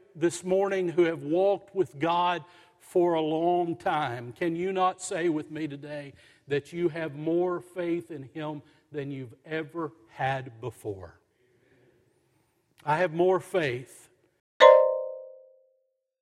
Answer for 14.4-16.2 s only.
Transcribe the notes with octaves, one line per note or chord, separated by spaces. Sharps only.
B4 C5 D5 D#5 A#5 C6